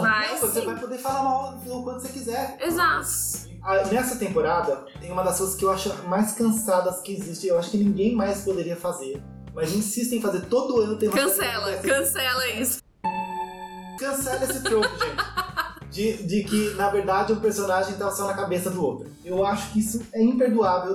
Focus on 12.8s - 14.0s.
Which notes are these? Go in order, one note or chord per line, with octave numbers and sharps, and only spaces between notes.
F#3 A5